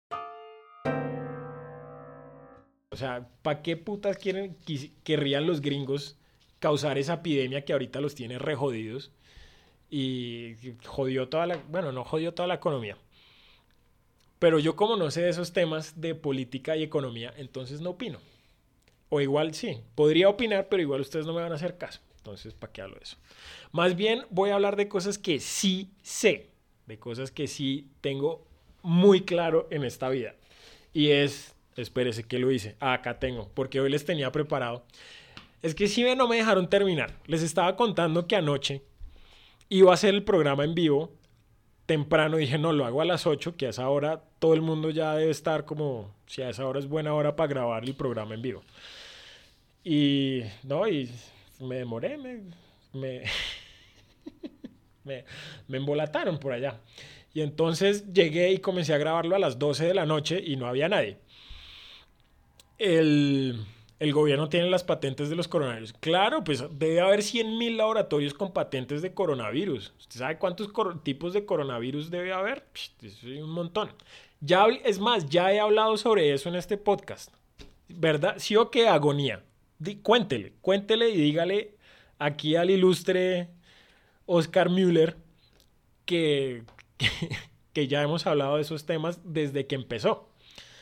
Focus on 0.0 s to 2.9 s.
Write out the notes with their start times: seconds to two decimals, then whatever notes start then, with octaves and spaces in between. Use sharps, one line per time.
0.11 A4 F5 D6 D#6
0.85 A1 D3 B3 C4 A#4 E5 G5 G6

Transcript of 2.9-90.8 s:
O sea, ¿para qué putas quieren, querrían los gringos causar esa epidemia que ahorita los tiene re jodidos? Y jodió toda la. Bueno, no jodió toda la economía. Pero yo, como no sé de esos temas de política y economía, entonces no opino. O igual sí, podría opinar, pero igual ustedes no me van a hacer caso. Entonces, ¿para qué hablo de eso? Más bien voy a hablar de cosas que sí sé, de cosas que sí tengo muy claro en esta vida. Y es, espérese que lo hice, Ah, acá tengo, porque hoy les tenía preparado. Es que si ven, no me dejaron terminar. Les estaba contando que anoche iba a hacer el programa en vivo temprano. Dije, no, lo hago a las 8, que a esa hora todo el mundo ya debe estar como, si a esa hora es buena hora para grabar el programa en vivo. Y no, y me demoré, me, me, me, me embolataron por allá. Y entonces llegué y comencé a grabarlo a las 12 de la noche y no había nadie. El, el gobierno tiene las patentes de los coronavirus. Claro, pues debe haber 100.000 laboratorios con patentes de coronavirus. ¿Usted sabe cuántos tipos de coronavirus debe haber? Es un montón. Ya, es más, ya he hablado sobre eso en este podcast. ¿Verdad? ¿Sí o qué agonía? Di- cuéntele, cuéntele y dígale aquí al ilustre Oscar Müller que, que ya hemos hablado de esos temas desde que empezó.